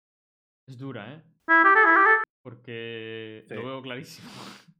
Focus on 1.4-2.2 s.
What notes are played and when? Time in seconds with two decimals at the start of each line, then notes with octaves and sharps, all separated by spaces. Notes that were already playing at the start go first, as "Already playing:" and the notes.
1.49 E4
1.64 G4
1.75 A4
1.85 E4
1.96 G4
2.06 A4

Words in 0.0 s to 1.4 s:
es dura, ¿eh?